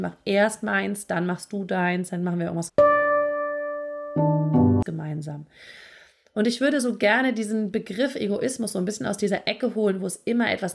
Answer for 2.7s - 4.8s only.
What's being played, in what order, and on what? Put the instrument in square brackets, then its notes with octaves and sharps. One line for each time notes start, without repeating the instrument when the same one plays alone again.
[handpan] D5
[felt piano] D#3 D4
G2 B2